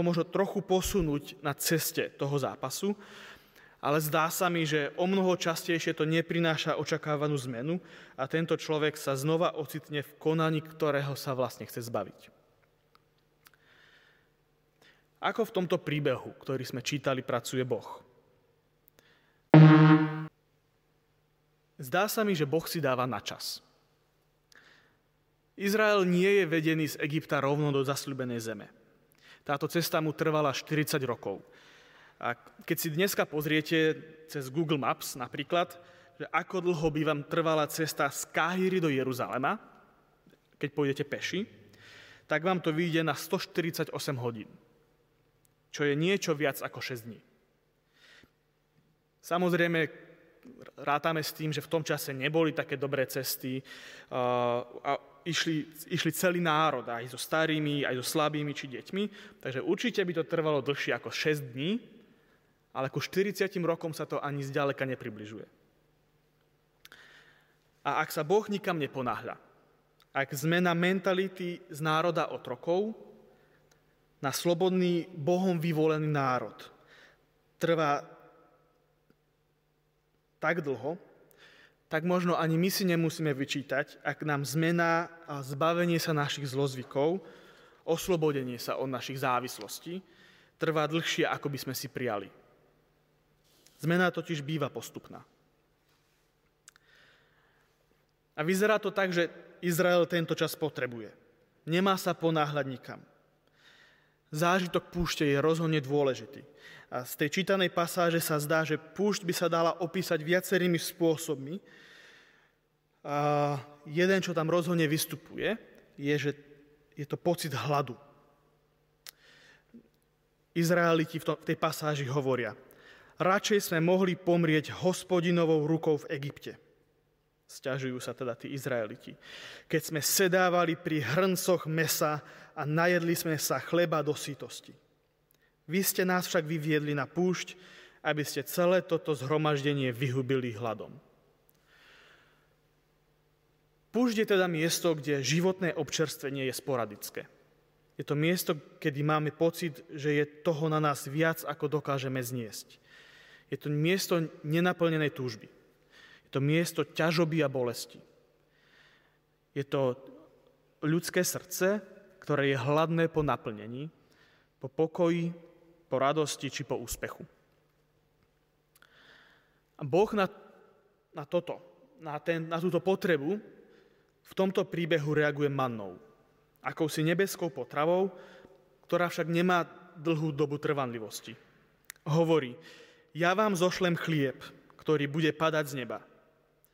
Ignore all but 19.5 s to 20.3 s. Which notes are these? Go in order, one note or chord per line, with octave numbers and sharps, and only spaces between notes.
D#3